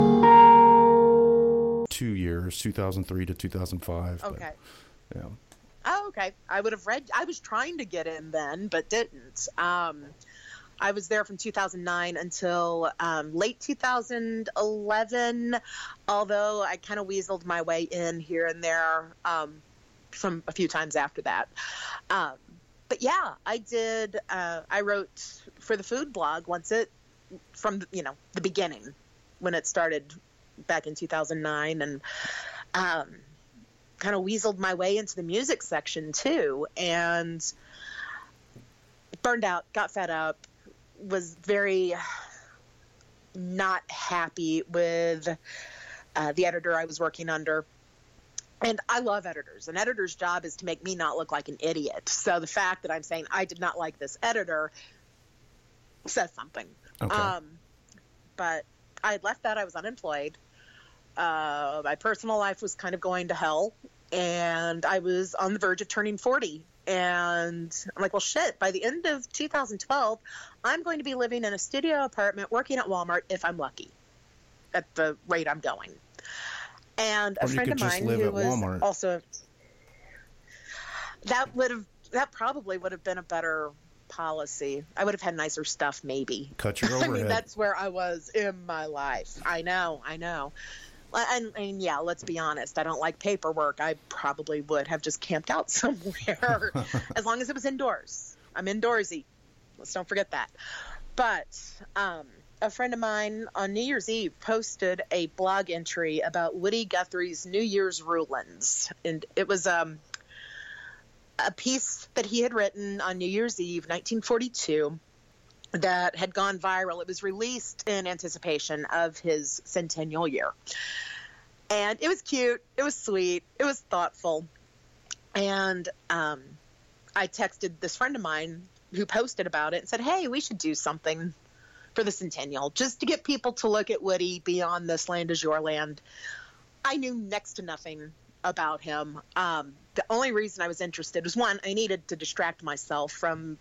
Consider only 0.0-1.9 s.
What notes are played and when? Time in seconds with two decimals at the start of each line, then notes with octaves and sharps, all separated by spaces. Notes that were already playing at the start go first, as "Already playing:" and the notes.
Already playing: D#2 D3 G3 A#3 G#4
0.23 A#4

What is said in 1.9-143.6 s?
two years, 2003 to 2005. but, Okay. yeah. Oh, okay. I would have read. I was trying to get in then, but didn't. Um, I was there from 2009 until um, late 2011. Although I kind of weaseled my way in here and there, um, some a few times after that. Um, but yeah, I did. Uh, I wrote for the food blog once it from you know the beginning when it started back in 2009 and. Um, kind of weaseled my way into the music section too and burned out got fed up was very not happy with uh, the editor i was working under and i love editors an editor's job is to make me not look like an idiot so the fact that i'm saying i did not like this editor says something Okay. um, but i had left that i was unemployed uh, my personal life was kind of going to hell and I was on the verge of turning 40. And I'm like, well, shit, by the end of 2012, I'm going to be living in a studio apartment working at Walmart if I'm lucky at the rate I'm going. And a Or friend of mine who was Walmart. also that would have that probably would have been a better policy. I would have had nicer stuff maybe. Cut your overhead. I mean, that's where I was in my life. I know, I know. And, and yeah, let's be honest. I don't like paperwork. I probably would have just camped out somewhere as long as it was indoors. I'm indoorsy. Let's don't forget that. But um, a friend of mine on New Year's Eve posted a blog entry about Woody Guthrie's New Year's rulings, and it was um, a piece that he had written on New Year's Eve, 1942 that had gone viral. It was released in anticipation of his centennial year. And it was cute. It was sweet. It was thoughtful. And um, I texted this friend of mine who posted about it and said, hey, we should do something for the centennial just to get people to look at Woody beyond this land is your land. I knew next to nothing about him. Um, the only reason I was interested was one, I needed to distract myself from